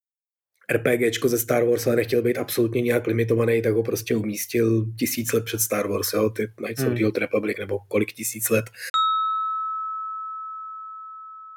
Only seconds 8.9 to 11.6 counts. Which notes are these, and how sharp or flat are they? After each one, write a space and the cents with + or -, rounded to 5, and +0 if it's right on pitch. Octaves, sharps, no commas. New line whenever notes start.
E6 -25